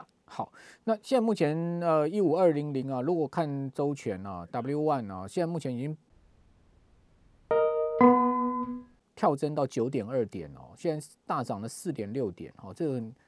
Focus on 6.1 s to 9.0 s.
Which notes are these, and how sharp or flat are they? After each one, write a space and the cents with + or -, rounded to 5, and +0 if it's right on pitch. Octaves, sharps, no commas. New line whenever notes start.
A#4 +0 D#5 +0
B3 -10 B5 +45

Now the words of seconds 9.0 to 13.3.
跳增到九点二点哦，现在大涨了四点六点哦，这个